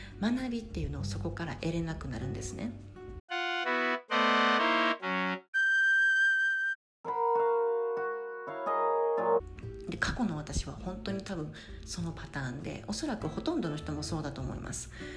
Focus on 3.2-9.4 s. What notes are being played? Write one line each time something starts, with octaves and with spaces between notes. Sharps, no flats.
F4 F#5
B3 E4 F#4
A3 B3 C5 D5 D#5 F#5
A#3 D#4 E4 C5 C#5
F#3 C#4
G6
A#4 C5 F#5 B5
F#4 F5
F#4
E4 C#5 F5
G#4 A#4 D#5
A#2 F#3 F4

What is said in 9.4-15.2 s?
で過去の私は本当に多分そのパターンでおそらくほとんどの人もそうだと思います